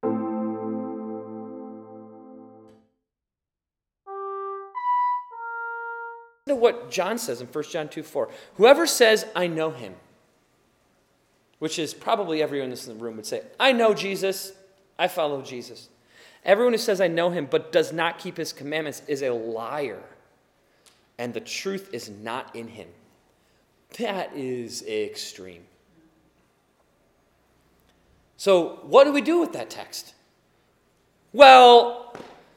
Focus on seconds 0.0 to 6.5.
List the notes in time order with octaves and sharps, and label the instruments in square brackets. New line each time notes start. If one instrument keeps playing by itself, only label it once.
[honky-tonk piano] A2 C4 A4
[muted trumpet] G4
B5
A#4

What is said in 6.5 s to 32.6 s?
to what John says in 1 John 2 4. Whoever says, I know him, which is probably everyone in this room would say, I know Jesus, I follow Jesus. Everyone who says, I know him, but does not keep his commandments is a liar, and the truth is not in him. That is extreme. So, what do we do with that text? Well,